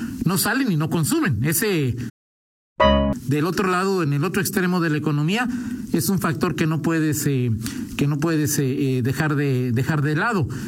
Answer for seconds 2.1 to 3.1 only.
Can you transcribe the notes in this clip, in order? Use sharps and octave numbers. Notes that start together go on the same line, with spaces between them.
C#2 G#3 C#4 C#5 D#5 B5